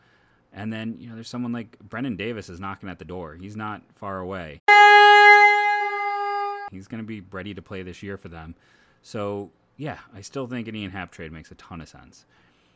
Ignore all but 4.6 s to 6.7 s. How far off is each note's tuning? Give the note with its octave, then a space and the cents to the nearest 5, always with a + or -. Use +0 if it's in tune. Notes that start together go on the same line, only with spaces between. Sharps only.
G#4 -10
G#4 -40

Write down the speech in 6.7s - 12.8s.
He's going to be ready to play this year for them. So, yeah, I still think an Ian Happ trade makes a ton of sense.